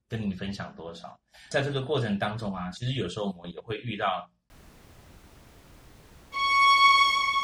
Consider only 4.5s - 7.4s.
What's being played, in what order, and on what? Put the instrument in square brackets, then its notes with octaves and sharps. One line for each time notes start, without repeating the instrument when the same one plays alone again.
[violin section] C#6